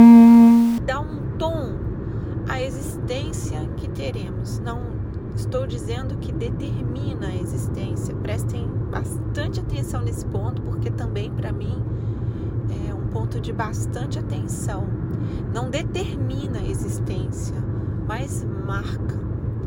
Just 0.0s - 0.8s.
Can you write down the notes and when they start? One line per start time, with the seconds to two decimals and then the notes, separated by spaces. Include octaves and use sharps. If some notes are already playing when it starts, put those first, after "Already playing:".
Already playing: A#3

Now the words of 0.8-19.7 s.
dá um tom à existência que teremos. Não estou dizendo que determina a existência. Prestem bastante atenção nesse ponto, porque também para mim é um ponto de bastante atenção. Não determina a existência, mas marca.